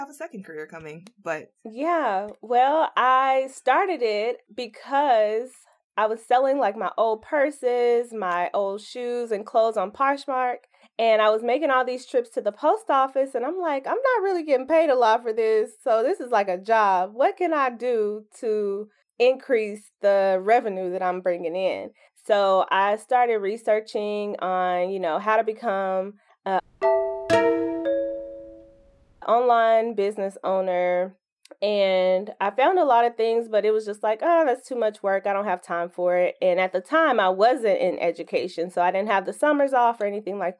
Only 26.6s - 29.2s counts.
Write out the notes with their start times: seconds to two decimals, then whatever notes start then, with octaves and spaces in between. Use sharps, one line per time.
26.82 G4 E5 A5
27.30 E4 A#4
27.85 C#5